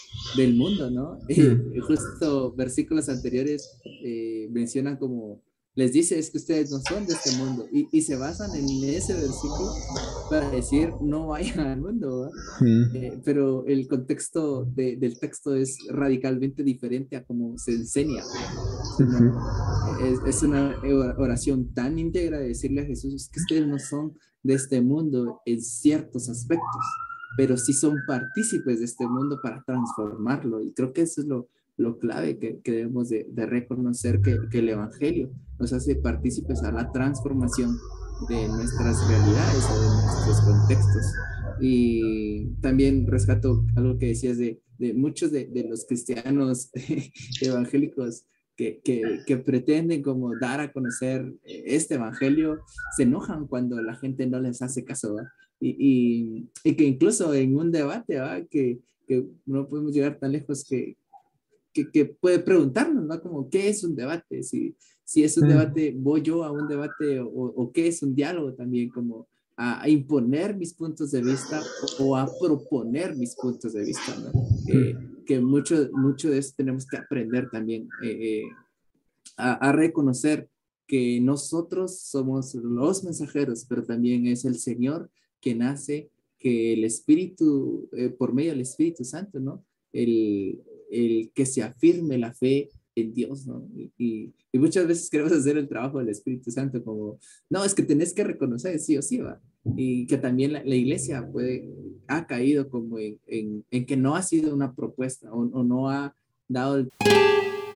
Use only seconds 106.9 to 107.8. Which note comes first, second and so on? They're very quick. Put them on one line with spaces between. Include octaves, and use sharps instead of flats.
G#5 G#4 G4 A5